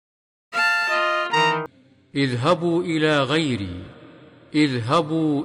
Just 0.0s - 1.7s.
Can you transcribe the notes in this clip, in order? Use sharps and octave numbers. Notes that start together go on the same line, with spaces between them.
F5 A5
F4 D#5
D#3 E3 A#5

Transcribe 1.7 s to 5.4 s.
اذهبوا إلى غيري اذهبوا